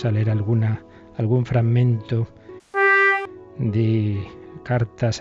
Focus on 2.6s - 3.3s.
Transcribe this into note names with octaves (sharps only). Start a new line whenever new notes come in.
G4